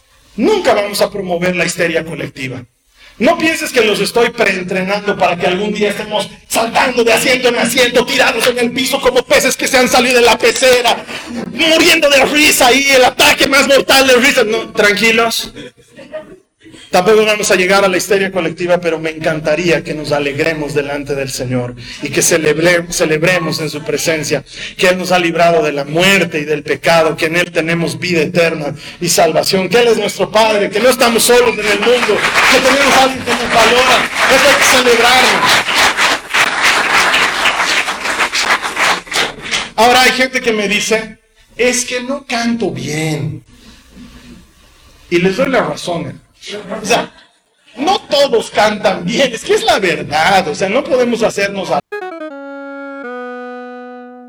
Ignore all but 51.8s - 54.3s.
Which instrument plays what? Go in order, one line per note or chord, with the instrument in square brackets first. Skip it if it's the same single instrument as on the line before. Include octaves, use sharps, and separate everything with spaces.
[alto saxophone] G#4
F#4
E4
D#4
C#4
B3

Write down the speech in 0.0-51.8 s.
nunca vamos a promover la histeria colectiva. No pienses que los estoy preentrenando para que algún día estemos saltando de asiento en asiento, tirados en el piso como peces que se han salido de la pecera, muriendo de risa y el ataque más mortal de risa. No, tranquilos. Tampoco vamos a llegar a la histeria colectiva, pero me encantaría que nos alegremos delante del Señor y que celebremos en su presencia, que Él nos ha librado de la muerte y del pecado, que en Él tenemos vida eterna y salvación, que Él es nuestro Padre, que no estamos solos en el mundo, que tenemos a alguien que nos valora. Eso hay que celebrarlo. Ahora hay gente que me dice, es que no canto bien. Y les doy la razón. O sea, no todos cantan bien, es que es la verdad, o sea, no podemos hacernos a